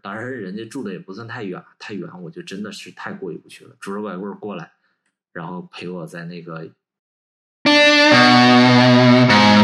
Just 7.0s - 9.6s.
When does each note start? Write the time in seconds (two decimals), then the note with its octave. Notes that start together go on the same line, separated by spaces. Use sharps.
7.66 D4
8.12 B2
9.29 G#2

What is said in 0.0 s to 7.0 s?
当然，人家住的也不算太远，太远我就真的是太过意不去了。拄着拐棍儿过来，然后陪我在那个